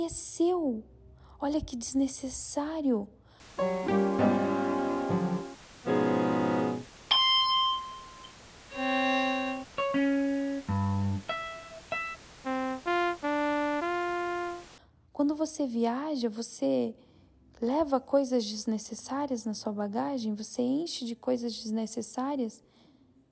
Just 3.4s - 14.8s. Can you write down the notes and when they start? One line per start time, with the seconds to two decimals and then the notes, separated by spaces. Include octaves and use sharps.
3.59 F#3 G3 C#5
3.88 G3 A#3 C#4 F4 G4
4.19 G#2 B2 G3 B3
5.09 D3 F3 F#3
5.86 G#2 B2 F3 B3 C#4 G#4
7.13 C6
8.74 C4 C#5
9.78 C#5
9.94 C#4
10.69 G2
11.29 E5
11.92 E5
12.46 C4
12.86 F4
13.24 D4
13.82 F4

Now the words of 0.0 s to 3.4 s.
é seu. Olha que desnecessário.